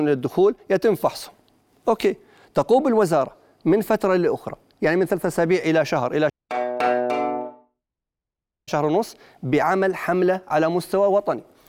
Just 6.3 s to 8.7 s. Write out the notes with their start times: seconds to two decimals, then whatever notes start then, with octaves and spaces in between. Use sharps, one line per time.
6.51 B2
6.80 B2
7.10 D3